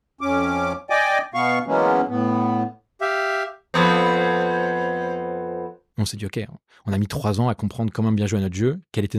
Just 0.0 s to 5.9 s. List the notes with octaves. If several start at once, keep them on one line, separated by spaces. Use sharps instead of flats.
F2 C#4 D6
D5 D#5 G5 G#5 D6
B2 B3 F5 C#6
E3 F#3 G#3 A#3 B3 C#4
A2 B3
G4 E5 F5
F2 B3 C4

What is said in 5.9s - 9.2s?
On s'est dit, OK, on a mis trois ans à comprendre comment bien jouer à notre jeu, quel était